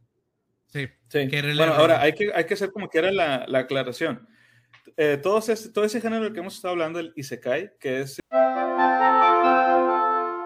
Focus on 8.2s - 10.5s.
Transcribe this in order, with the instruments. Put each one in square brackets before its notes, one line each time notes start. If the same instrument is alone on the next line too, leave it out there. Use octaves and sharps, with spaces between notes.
[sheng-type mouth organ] C4 E5
F4 D5
C4 A5
A4 A#5
F4 D6
C4 E6
F4
A4
F4